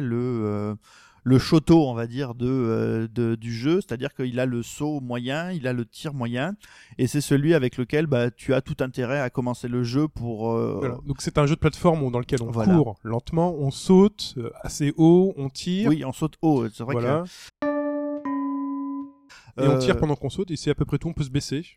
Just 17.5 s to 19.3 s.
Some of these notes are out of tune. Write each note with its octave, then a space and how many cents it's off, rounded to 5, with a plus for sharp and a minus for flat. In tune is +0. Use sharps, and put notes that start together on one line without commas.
D4 -30 D5 +0
C#4 +0 B5 +30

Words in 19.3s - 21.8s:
que... et on tire pendant qu'on saute, et c'est à peu près tout, on peut se baisser.